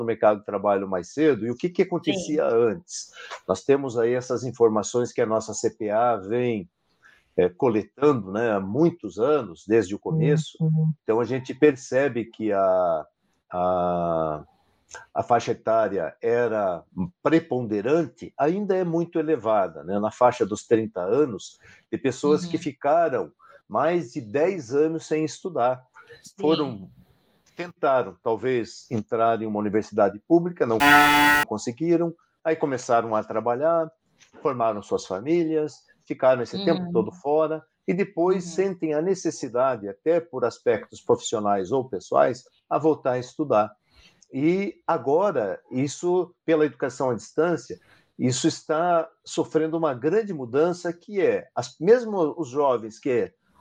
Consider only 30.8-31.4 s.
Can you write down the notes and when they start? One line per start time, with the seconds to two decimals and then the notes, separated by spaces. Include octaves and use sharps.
30.81 D3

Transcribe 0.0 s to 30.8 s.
mercado de trabalho mais cedo. E o que que acontecia Sim. antes? Nós temos aí essas informações que a nossa CPA vem é, coletando né, há muitos anos, desde o começo. Uhum. Então, a gente percebe que a, a, a faixa etária era preponderante, ainda é muito elevada, né, na faixa dos 30 anos, de pessoas uhum. que ficaram mais de 10 anos sem estudar. Sim. Foram tentaram talvez entrar em uma universidade pública, não